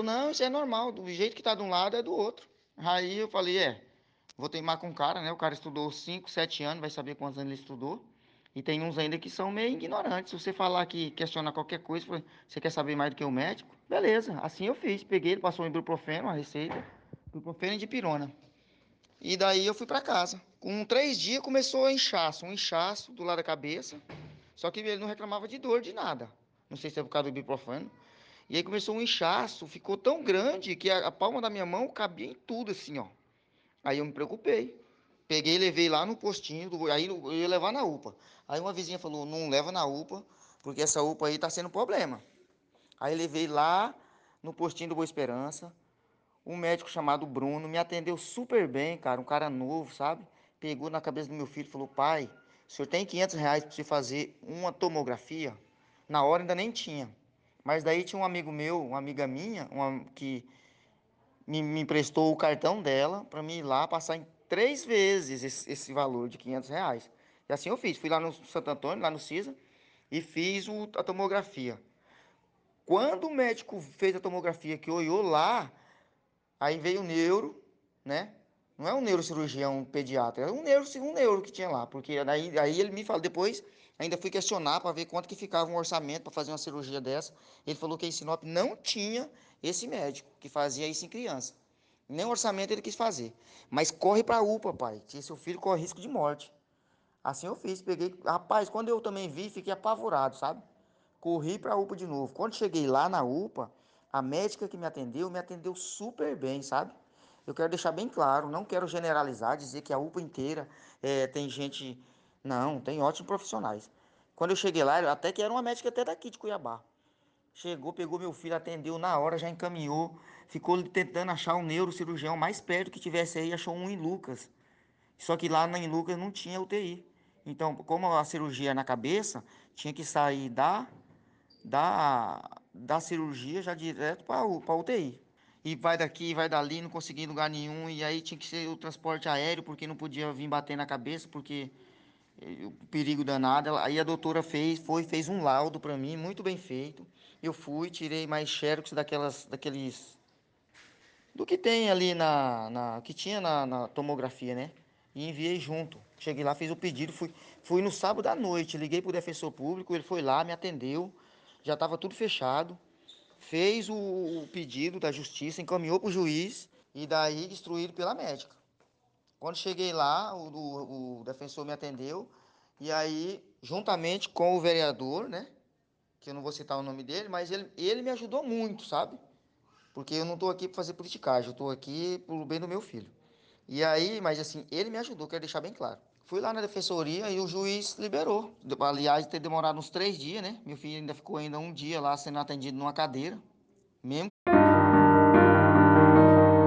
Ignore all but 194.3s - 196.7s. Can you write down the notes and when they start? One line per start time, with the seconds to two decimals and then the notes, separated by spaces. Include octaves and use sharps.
194.47 F4
194.53 G2 D#4
194.73 D#3
194.93 G2
195.14 D#3
195.34 G2 F4
195.55 D#3
195.75 G2
195.96 D#3
196.15 G2 D#4
196.37 D#3